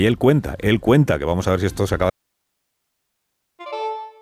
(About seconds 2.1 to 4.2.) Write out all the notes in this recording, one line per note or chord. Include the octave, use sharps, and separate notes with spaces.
F4
D5
A4